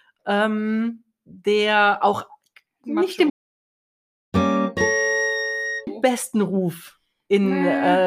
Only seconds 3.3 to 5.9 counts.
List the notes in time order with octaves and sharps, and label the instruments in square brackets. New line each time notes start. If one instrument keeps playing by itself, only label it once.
[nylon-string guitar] G3 A#3 C#4 [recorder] D6
[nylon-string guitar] A4 C#5 [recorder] A#6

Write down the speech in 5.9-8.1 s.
den besten Ruf in Nee.